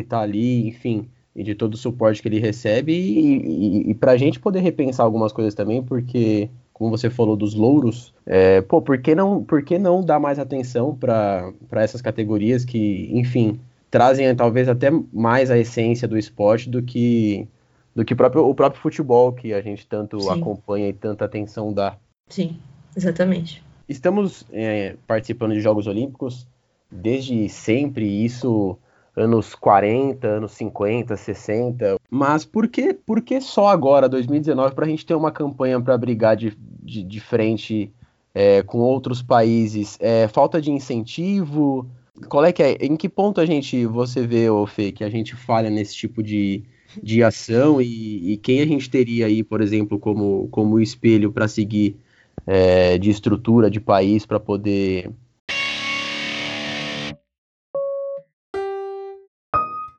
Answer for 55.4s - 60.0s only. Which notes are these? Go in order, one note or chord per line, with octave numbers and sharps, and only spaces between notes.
D2 C#5
C#5
G4
D#6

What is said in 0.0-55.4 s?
estar tá ali, enfim, e de todo o suporte que ele recebe, e, e, e para a gente poder repensar algumas coisas também, porque, como você falou dos louros, é, pô, por que não, por que não dar mais atenção para essas categorias que, enfim, trazem talvez até mais a essência do esporte do que do que próprio, o próprio futebol que a gente tanto Sim. acompanha e tanta atenção dá. Sim, exatamente. Estamos é, participando de Jogos Olímpicos desde sempre, isso anos 40, anos 50, 60. Mas por que, por que só agora, 2019, para a gente ter uma campanha para brigar de, de, de frente é, com outros países? É, falta de incentivo? Qual é que é? Em que ponto a gente, você vê, ô Fê, que a gente falha nesse tipo de, de ação e, e quem a gente teria aí, por exemplo, como, como espelho para seguir é, de estrutura, de país, para poder